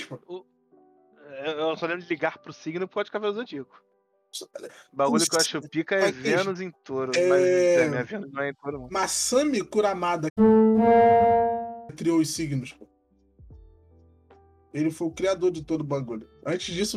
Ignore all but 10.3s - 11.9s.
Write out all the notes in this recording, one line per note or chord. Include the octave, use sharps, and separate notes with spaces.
A3
A#3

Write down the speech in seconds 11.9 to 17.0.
criou os signos, pô. Ele foi o criador de todo o bagulho. Antes disso